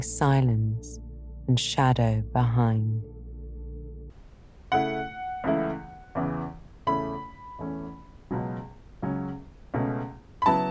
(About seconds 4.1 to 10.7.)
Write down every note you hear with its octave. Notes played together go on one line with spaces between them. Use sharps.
C#3 A3 E4 F#5
C#2 C#3 E3 A3 E4
E2 C#3 E3 B3
E2 C#3 A3 C#4 E4 B5
E2 E3 A3 C#4
C#2 B2 F#3
C#2 C#3 F#3 C#4
C#2 B2 A3 C#4
B5
C#3 F#3 B3 E4 A5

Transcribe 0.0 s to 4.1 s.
silence and shadow behind.